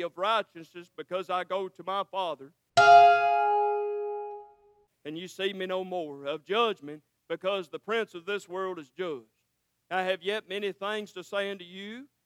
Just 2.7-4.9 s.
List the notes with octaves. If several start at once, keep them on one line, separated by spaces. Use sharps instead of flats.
G#4 F5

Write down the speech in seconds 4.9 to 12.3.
and you see me no more. Of judgment, because the prince of this world is judged. I have yet many things to say unto you,